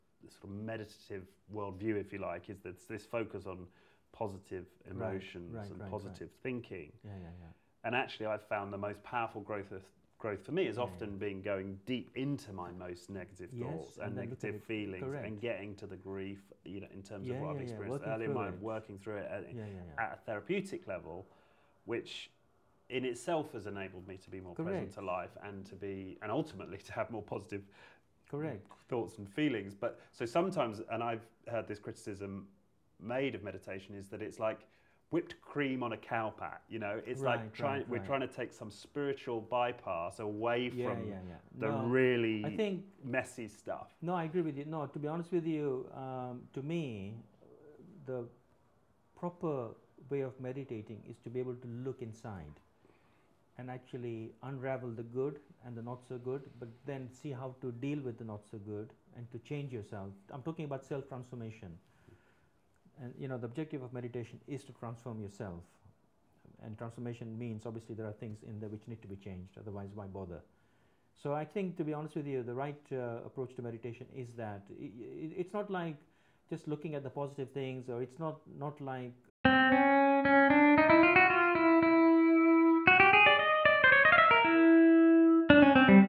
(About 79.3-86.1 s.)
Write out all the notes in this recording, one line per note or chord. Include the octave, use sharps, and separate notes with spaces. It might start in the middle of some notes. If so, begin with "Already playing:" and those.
C4
C#4
C#4
D4
D#4
E4
F4
F#4
F4
E4
E4
F#4
G4
G#4
D5
D#5
D5
C5
C#5
D#5
F5
E5
A#4
E4
D4
C#4
C4
G3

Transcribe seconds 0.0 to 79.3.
the sort of meditative worldview, if you like, is that it's this focus on positive emotions right, and right, positive thinking. Yeah, yeah, yeah. And actually, I've found the most powerful growth of, growth for me is Yeah, often yeah. being going deep into my most negative Yes, thoughts and, and then look at negative feelings correct. and getting to the grief, you know, in terms Yeah, of what I've yeah, yeah, experienced working earlier in my working through it at, at a therapeutic level, which in itself has enabled me to be more present to life and to be, and ultimately to have more positive Correct. thoughts and feelings. But so sometimes, and I've heard this criticism made of meditation, is that it's like whipped cream on a cow pat. You know, it's like trying right, we're right. trying to take some spiritual bypass away Yeah, from yeah, yeah. the No, really I think messy stuff. No, I agree with you. No, to be honest with you, um, to me, the proper way of meditating is to be able to look inside and actually unravel the good and the not so good, but then see how to deal with the not so good and to change yourself. I'm talking about self transformation. And you know, the objective of meditation is to transform yourself. And transformation means obviously there are things in there which need to be changed, otherwise, why bother? So I think, to be honest with you, the right uh, approach to meditation is that i i it's not like just looking at the positive things, or it's not not like